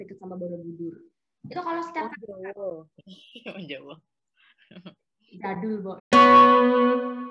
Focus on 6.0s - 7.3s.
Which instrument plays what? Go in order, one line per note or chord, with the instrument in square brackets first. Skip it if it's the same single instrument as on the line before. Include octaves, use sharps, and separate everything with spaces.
[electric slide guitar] B3 [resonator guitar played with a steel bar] C#5